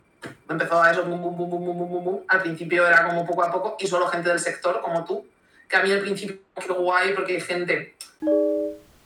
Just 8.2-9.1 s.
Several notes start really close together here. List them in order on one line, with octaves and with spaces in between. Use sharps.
D#4 D5 G#4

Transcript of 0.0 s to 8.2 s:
empezó a eso, bum, bum, bum, bum, bum, bum, bum. Al principio era como poco a poco y solo gente del sector, como tú, que a mí al principio, qué guay, porque hay gente